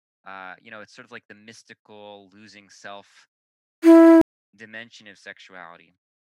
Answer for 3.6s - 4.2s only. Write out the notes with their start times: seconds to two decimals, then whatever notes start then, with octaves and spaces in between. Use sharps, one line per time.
3.84 E4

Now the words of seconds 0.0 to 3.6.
uh, you know, it's sort of like the mystical losing self